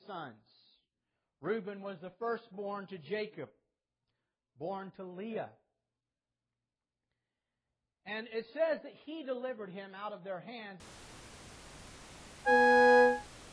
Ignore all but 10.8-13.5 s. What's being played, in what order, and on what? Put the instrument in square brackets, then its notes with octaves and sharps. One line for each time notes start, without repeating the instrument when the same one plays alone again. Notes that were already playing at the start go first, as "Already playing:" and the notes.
[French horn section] B3 B4 [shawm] G#5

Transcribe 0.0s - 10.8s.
sons. Reuben was the firstborn to Jacob, born to Leah. And it says that he delivered him out of their hands